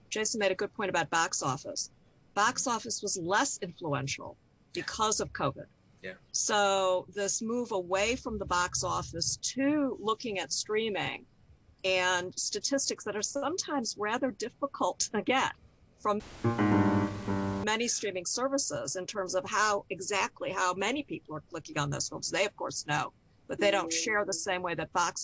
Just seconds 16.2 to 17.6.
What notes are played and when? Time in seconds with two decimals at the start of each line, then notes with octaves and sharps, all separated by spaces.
16.44 A#2
16.58 G#2
16.71 G2
17.28 G2